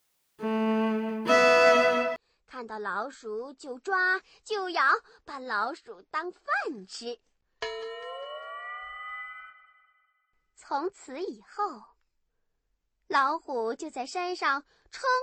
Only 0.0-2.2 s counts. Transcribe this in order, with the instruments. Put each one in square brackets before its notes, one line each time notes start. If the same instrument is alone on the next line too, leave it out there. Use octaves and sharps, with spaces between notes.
[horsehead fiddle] A3
B3 E5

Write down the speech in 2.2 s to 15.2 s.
看到老鼠就抓就咬，把老鼠当饭吃。从此以后，老虎就在山上称